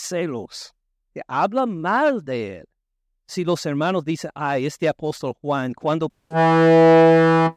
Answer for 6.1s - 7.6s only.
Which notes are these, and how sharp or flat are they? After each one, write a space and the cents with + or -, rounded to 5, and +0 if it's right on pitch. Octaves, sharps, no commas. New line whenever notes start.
E3 -15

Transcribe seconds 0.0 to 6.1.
celos, habla mal de él. Si los hermanos dicen, ay, este apóstol Juan, cuando